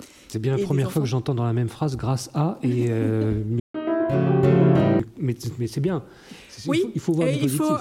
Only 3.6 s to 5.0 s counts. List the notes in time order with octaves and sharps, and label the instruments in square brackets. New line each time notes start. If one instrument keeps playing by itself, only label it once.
[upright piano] D#4
E4
F4
[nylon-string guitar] C#3 F3 A3 [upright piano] F#4
[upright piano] G4
[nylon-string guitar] C#3 F3 A3 [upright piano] F#4
[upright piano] F4
E4
D4
[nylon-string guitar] A2 E3 G3 [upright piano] D#4